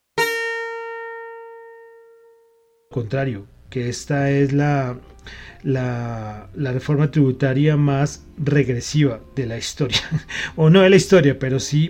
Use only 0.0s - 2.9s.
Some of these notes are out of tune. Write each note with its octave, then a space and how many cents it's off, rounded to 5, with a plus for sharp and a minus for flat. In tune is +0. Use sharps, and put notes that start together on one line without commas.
A#4 -25